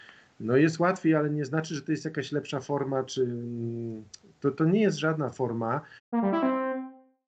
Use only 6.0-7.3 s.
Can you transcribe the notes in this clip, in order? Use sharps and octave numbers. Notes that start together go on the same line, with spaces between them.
A#3
G3
E4
C4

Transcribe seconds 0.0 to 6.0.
No jest łatwiej, ale nie znaczy, że to jest jakaś lepsza forma, czy mm, to, to nie jest żadna forma.